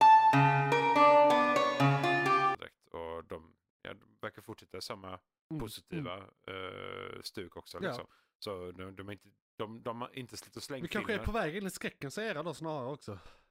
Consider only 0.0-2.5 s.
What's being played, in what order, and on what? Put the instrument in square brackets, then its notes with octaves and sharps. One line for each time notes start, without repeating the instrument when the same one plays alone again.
[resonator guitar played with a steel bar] A5
C#3
A#4
D4
B3
C#5
C#3
F4
G4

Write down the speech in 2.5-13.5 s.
direkt. Och de, ja, de verkar fortsätta samma Mm, positiva eh, stuk också. Ja. Liksom. Så de, de, är inte, de, de har inte slitit och slängt vi kanske är på väg in i skräckens era då snarare också.